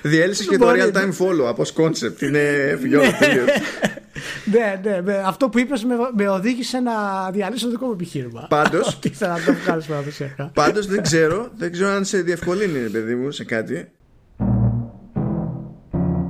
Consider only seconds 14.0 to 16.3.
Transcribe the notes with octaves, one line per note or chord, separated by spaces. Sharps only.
B1 A#2 G3 A#3
D2 C3 E3 G#3
E2 C#3 F3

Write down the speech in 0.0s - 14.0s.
Διέλυσε και το real time follow από concept. Είναι φυγιόλο ναι, ναι, ναι, αυτό που είπες με, με οδήγησε να διαλύσω το δικό μου επιχείρημα. Πάντω. Τι ήθελα να το βγάλεις Πάντως δεν ξέρω, δεν ξέρω αν σε διευκολύνει, παιδί μου, σε κάτι.